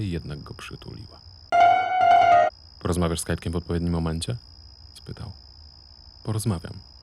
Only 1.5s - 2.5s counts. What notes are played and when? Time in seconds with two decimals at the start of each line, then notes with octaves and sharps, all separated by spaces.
1.52 F5
1.60 F#5
2.01 F5
2.11 F#5
2.21 F5
2.32 D#5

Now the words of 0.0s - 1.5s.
i jednak go przytuliła.